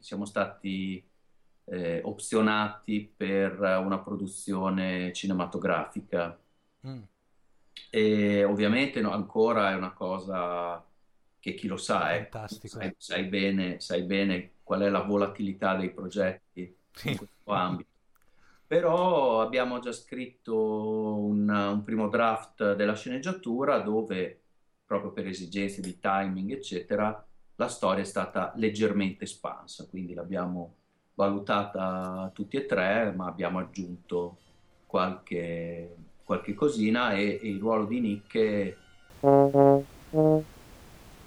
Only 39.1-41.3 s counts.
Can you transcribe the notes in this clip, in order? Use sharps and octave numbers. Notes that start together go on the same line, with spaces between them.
C#3
C#3
D#3